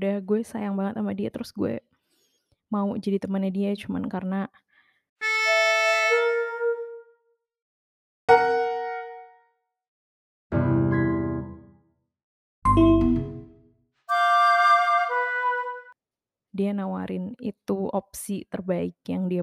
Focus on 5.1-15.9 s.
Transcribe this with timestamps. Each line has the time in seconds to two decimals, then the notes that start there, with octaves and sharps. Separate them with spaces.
5.22 A4
5.46 E5
6.09 A#4
8.29 A#4 F#5
10.52 E2 G2 C3
10.91 C6 G#6 B6
12.65 G1 C6
12.77 E4
13.01 B3
13.16 C#3
14.09 F5 D6 G6
15.08 B4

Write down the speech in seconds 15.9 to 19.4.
dia nawarin itu opsi terbaik yang dia